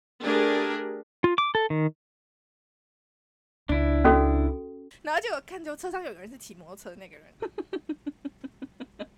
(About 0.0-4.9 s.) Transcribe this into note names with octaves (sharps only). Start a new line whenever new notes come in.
A3 D4 G4 G#4 A#4
F4
D6
A4
D#3
C#2 D4 E4
C#4 F#4 A4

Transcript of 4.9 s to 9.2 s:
然后结果看就车上有个人是骑摩托车那个人，